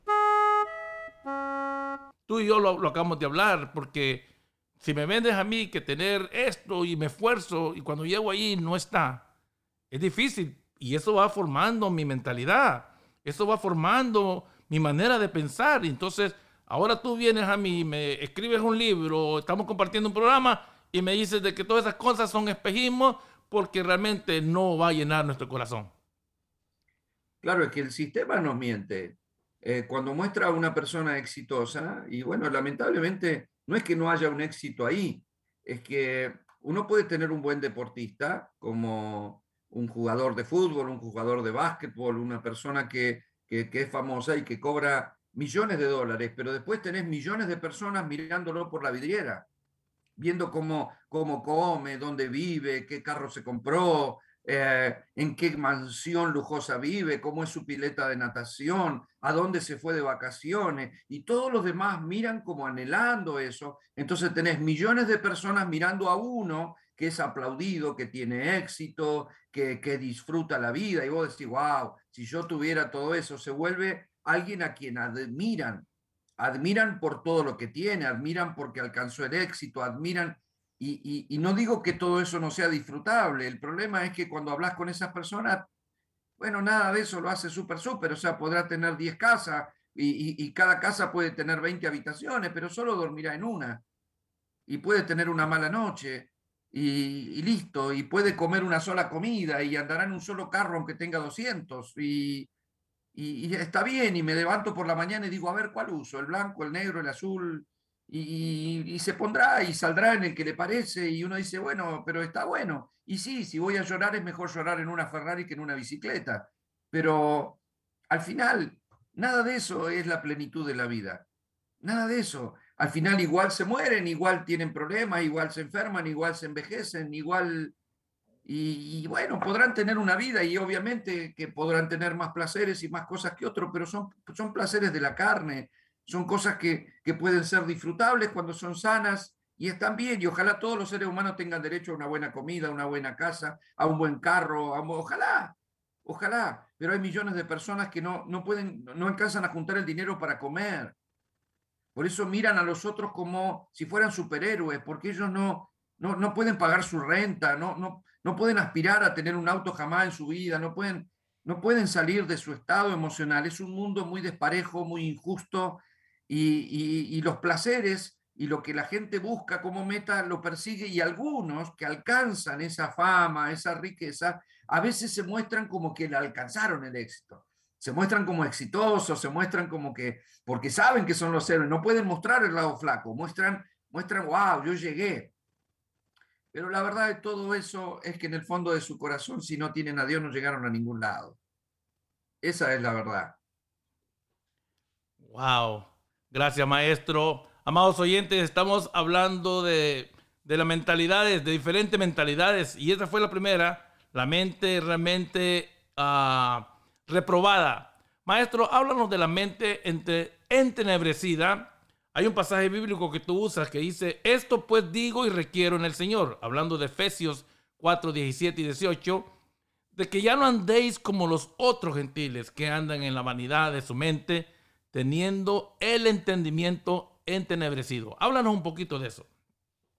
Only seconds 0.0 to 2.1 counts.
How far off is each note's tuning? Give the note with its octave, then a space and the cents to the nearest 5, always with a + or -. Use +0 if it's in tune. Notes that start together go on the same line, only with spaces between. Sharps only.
G#4 +15
E5 -20
C#4 -10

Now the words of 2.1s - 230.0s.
Tú y yo lo, acabamos de hablar, porque si me vendes a mí que tener esto y me esfuerzo y cuando llego ahí no está, es difícil. Y eso va formando mi mentalidad, eso va formando mi manera de pensar. Entonces, Ahora tú vienes a mí, me escribes un libro, estamos compartiendo un programa y me dices de que todas esas cosas son espejismos porque realmente no va a llenar nuestro corazón. Claro, es que el sistema nos miente. Eh, cuando muestra a una persona exitosa, y bueno, lamentablemente no es que no haya un éxito ahí, es que uno puede tener un buen deportista como un jugador de fútbol, un jugador de básquetbol, una persona que, que, es famosa y que cobra millones de dólares, pero después tenés millones de personas mirándolo por la vidriera, viendo cómo, cómo come, dónde vive, qué carro se compró, eh, en qué mansión lujosa vive, cómo es su pileta de natación, a dónde se fue de vacaciones, y todos los demás miran como anhelando eso. Entonces tenés millones de personas mirando a uno que es aplaudido, que tiene éxito, que, que disfruta la vida, y vos decís, wow, si yo tuviera todo eso, se vuelve alguien a quien admiran, admiran por todo lo que tiene, admiran porque alcanzó el éxito, admiran, y, no digo que todo eso no sea disfrutable, el problema es que cuando hablas con esas personas, bueno, nada de eso lo hace súper, súper, o sea, podrá tener 10 casas y, cada casa puede tener 20 habitaciones, pero solo dormirá en una, y puede tener una mala noche. Y, y, listo, y puede comer una sola comida y andará en un solo carro aunque tenga 200 y, y, está bien, y me levanto por la mañana y digo, a ver, ¿cuál uso? ¿El blanco, el negro, el azul? Y, se pondrá y saldrá en el que le parece, y uno dice, bueno, pero está bueno. Y sí, si voy a llorar es mejor llorar en una Ferrari que en una bicicleta, pero al final, nada de eso es la plenitud de la vida. Nada de eso. Al final igual se mueren, igual tienen problemas, igual se enferman, igual se envejecen, igual y, bueno, podrán tener una vida y obviamente que podrán tener más placeres y más cosas que otros, pero son, son placeres de la carne, son cosas que, que pueden ser disfrutables cuando son sanas y están bien. Y ojalá todos los seres humanos tengan derecho a una buena comida, a una buena casa, a un buen carro, a, ojalá, ojalá. Pero hay millones de personas que no, no pueden, no alcanzan a juntar el dinero para comer. Por eso miran a los otros como si fueran superhéroes, porque ellos no, no, no pueden pagar su renta, no, no, no pueden aspirar a tener un auto jamás en su vida, no pueden, no pueden salir de su estado emocional. Es un mundo muy desparejo, muy injusto, y, los placeres y lo que la gente busca como meta lo persigue y algunos que alcanzan esa fama, esa riqueza, a veces se muestran como que alcanzaron el éxito. Se muestran como exitosos, se muestran como que, porque saben que son los héroes, no pueden mostrar el lado flaco, muestran, muestran, wow, yo llegué. Pero la verdad de todo eso es que en el fondo de su corazón, si no tienen a Dios, no llegaron a ningún lado. Esa es la verdad. Wow. Gracias, maestro. Amados oyentes, estamos hablando de, de las mentalidades, de diferentes mentalidades, y esa fue la primera, la mente realmente ah, reprobada. Maestro, háblanos de la mente entre, entenebrecida. Hay un pasaje bíblico que tú usas que dice, esto pues digo y requiero en el Señor, hablando de Efesios 4, 17 y 18, de que ya no andéis como los otros gentiles que andan en la vanidad de su mente, teniendo el entendimiento entenebrecido. Háblanos un poquito de eso.